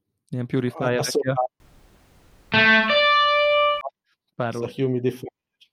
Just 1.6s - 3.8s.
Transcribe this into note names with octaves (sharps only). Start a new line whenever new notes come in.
A3
D5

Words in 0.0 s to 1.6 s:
ilyen purifier